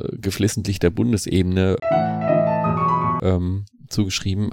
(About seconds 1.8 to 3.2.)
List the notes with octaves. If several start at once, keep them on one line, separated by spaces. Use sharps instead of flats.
E5
A2 E3 F#5
E5
A2 E3 D#5
A5
E2 B2 F#3 D#6
C#6
B5
B2 C#6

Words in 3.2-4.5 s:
ähm, zugeschrieben,